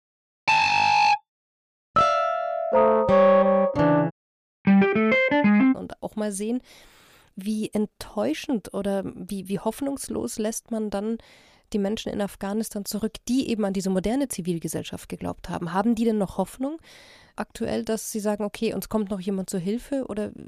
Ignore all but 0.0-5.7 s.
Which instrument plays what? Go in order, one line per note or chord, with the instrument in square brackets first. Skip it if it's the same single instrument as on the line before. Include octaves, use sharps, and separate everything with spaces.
[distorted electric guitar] G#5 A5
[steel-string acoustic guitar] D5 E5 F5 [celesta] E6
[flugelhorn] A3 [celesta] C5 A#5 D#6
[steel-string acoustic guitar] G3 [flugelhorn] C#5
[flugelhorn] C#5
[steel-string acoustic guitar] C#3 E3 [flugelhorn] D4
[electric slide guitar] G3
G4
A3
C5
D4
G#3
C4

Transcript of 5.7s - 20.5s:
und auch mal sehen. Wie enttäuschend oder wie, wie hoffnungslos lässt man dann die Menschen in Afghanistan zurück, die eben an diese moderne Zivilgesellschaft geglaubt haben? Haben die denn noch Hoffnung? aktuell, dass Sie sagen, okay, uns kommt noch jemand zur Hilfe? Oder